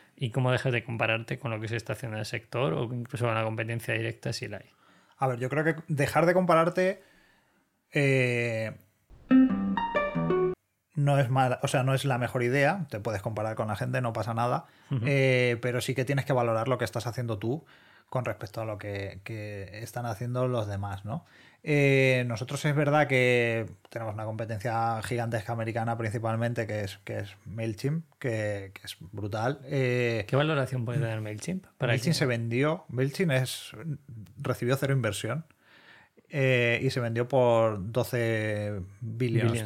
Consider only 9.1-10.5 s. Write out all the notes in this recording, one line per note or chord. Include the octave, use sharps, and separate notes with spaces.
C4
G2
A#5
D5
E2
F#4